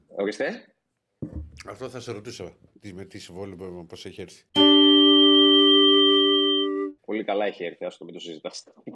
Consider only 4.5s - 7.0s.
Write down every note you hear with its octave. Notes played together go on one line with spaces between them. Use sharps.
D4 G4 D5 G7